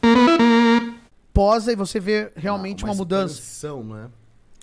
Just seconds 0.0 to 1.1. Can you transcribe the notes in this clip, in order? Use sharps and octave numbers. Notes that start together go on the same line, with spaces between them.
A#3
B3
E4
A#3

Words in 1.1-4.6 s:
posa e você vê realmente uma, mudança. expansão, né?